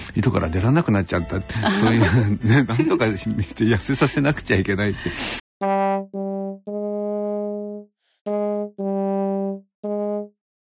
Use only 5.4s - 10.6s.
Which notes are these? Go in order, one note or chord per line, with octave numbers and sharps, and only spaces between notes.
G3
G3
G#3
G#3
G3
G#3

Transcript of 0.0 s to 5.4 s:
井戸から出られなくなっちゃった。そういう ねなんとかして痩せさせなくちゃいけないって。